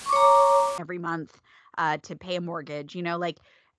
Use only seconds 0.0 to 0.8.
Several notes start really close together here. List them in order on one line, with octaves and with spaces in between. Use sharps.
C#6 D6 C#5 A#5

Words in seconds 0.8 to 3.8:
every month uh to pay a mortgage you know like